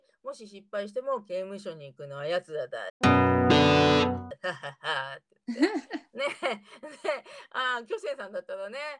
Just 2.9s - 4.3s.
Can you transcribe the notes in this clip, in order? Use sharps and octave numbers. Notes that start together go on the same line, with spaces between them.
F#2 B2 B3
A4 D5